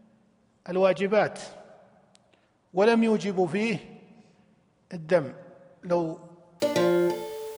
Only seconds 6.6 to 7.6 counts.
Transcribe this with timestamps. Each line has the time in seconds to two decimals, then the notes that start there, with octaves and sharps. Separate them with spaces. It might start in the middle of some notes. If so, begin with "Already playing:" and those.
6.62 D4
6.76 F3
7.10 A4